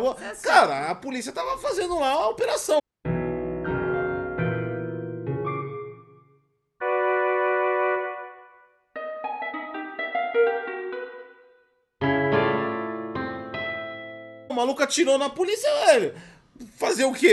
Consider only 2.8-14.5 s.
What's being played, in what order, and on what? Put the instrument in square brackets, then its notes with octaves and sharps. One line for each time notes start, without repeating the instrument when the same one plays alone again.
[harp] B1 E3
F#1 B1 A#5 F6 G6
F5
A#2 E3 F4 B4 G6 D7
C#3
C#6 D6 C7
[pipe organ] F#4 B4 D5
[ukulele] D#5
G#5
E5
D#4
G4
E5
F5
A#4
G4
F#4
B4
[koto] C#3 E4
A2 A3 E4 F4 D5
C4
E5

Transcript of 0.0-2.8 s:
A- é Cara, a polícia tava fazendo lá a operação.